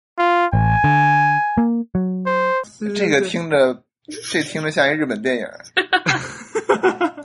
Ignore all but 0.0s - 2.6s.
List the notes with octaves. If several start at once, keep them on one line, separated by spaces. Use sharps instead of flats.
F4
A1 G#5
D3
A#3
F#3
C5